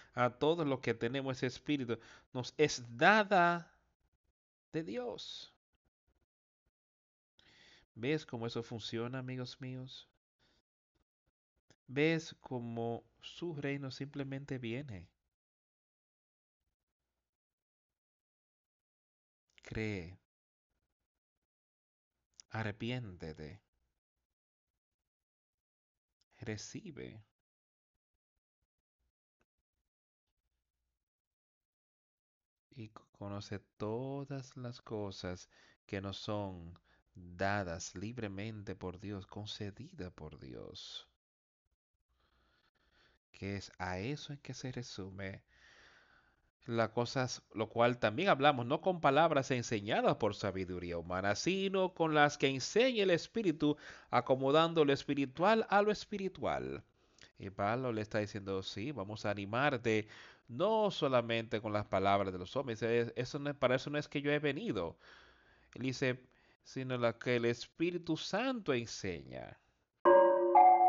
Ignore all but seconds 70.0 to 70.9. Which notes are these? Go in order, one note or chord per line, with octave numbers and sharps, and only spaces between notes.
F4 C#5 D5 A#5 C6
F#5 G#5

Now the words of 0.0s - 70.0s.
a todos los que tenemos ese espíritu, nos es dada de Dios. ¿Ves cómo eso funciona, amigos míos? ¿Ves cómo su reino simplemente viene? Cree. Arrepiéntete. Recibe. Y conoce todas las cosas que nos son dadas libremente por Dios, concedida por Dios. Que es a eso en que se resume las cosas, lo cual también hablamos, no con palabras enseñadas por sabiduría humana, sino con las que enseña el Espíritu, acomodando lo espiritual a lo espiritual. Y Pablo le está diciendo, sí, vamos a animarte, no solamente con las palabras de los hombres, eso no, para eso no es que yo he venido. Él dice, sino la que el Espíritu Santo enseña.